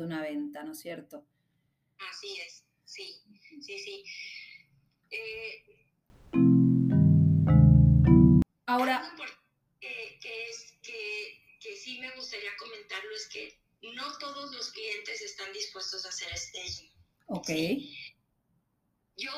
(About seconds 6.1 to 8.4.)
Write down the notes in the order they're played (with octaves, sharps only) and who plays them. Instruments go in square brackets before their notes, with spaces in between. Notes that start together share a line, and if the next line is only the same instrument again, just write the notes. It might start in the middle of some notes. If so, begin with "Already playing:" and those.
[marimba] C3 F3 A3 C4 E4
G2 D#3 G3
D2 C3 D#3 G#3
D3 F#3 B3 E4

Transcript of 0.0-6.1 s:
una venta, ¿no es cierto? Así es, sí, sí, sí. Eh,